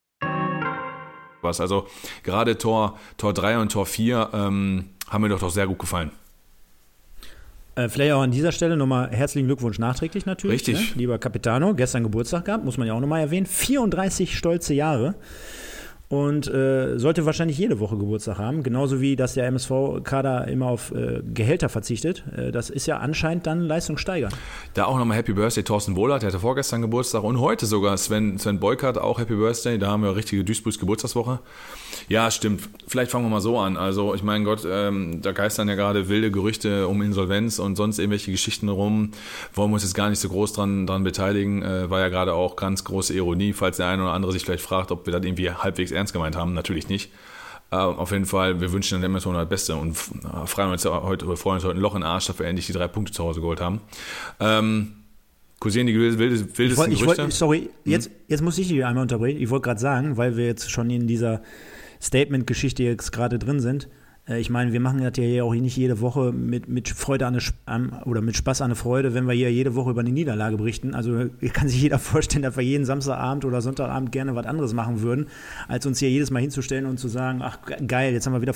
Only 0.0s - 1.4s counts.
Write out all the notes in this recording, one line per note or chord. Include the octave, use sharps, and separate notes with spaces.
D#3 F#3 C4 C#5
A#4
C5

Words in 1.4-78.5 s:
was? Also gerade Tor, Tor 3 und Tor 4 ähm, haben mir doch, doch sehr gut gefallen. Äh, vielleicht auch an dieser Stelle nochmal herzlichen Glückwunsch nachträglich natürlich. Richtig. Ne? Lieber Capitano, gestern Geburtstag gehabt, muss man ja auch nochmal erwähnen. 34 stolze Jahre und äh, sollte wahrscheinlich jede Woche Geburtstag haben. Genauso wie, dass der MSV-Kader immer auf äh, Gehälter verzichtet. Äh, das ist ja anscheinend dann Leistung steigern. Da auch nochmal Happy Birthday Thorsten Wohlert, der hatte vorgestern Geburtstag und heute sogar Sven, Sven Beukert auch Happy Birthday. Da haben wir richtige Duisburgs Geburtstagswoche. Ja, stimmt. Vielleicht fangen wir mal so an. Also, ich meine Gott, ähm, da geistern ja gerade wilde Gerüchte um Insolvenz und sonst irgendwelche Geschichten rum. Wollen wir uns jetzt gar nicht so groß dran, dran beteiligen. Äh, war ja gerade auch ganz große Ironie, falls der eine oder andere sich vielleicht fragt, ob wir das irgendwie halbwegs ernst gemeint haben. Natürlich nicht. Äh, auf jeden Fall, wir wünschen dem Emerson das Beste und äh, freuen uns heute, freuen uns heute ein Loch in den Arsch, dass wir endlich die drei Punkte zu Hause geholt haben. Ähm, kursieren die wildesten ich wollt, ich wollt, Sorry, jetzt, jetzt muss ich dich einmal unterbrechen. Ich wollte gerade sagen, weil wir jetzt schon in dieser Statement-Geschichte jetzt gerade drin sind, ich meine, wir machen das ja hier auch nicht jede Woche mit, mit Freude an eine, oder mit Spaß an eine Freude, wenn wir hier jede Woche über eine Niederlage berichten. Also kann sich jeder vorstellen, dass wir jeden Samstagabend oder Sonntagabend gerne was anderes machen würden, als uns hier jedes Mal hinzustellen und zu sagen, ach geil, jetzt haben wir wieder